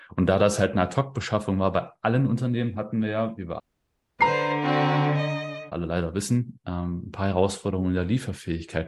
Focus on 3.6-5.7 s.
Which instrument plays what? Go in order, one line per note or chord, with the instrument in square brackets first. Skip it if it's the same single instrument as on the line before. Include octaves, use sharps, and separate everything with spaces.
[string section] D3 [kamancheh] B4 C5 [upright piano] A#5 C7
[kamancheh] C4 F#4
D#5